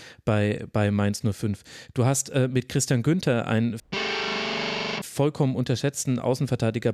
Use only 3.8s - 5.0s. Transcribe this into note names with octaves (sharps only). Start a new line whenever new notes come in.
G3 A3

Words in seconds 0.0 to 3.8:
bei, bei Mainz 05. Du hast äh, mit Christian Günther einen